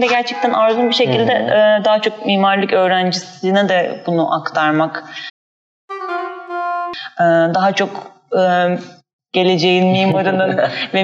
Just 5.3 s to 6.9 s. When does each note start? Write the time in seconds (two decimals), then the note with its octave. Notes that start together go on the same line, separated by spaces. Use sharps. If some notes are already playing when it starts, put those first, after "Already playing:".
5.90 G4
6.00 F#4
6.08 F4
6.18 F#4
6.49 F4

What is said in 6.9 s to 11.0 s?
e, daha çok e, geleceğin mimarının ve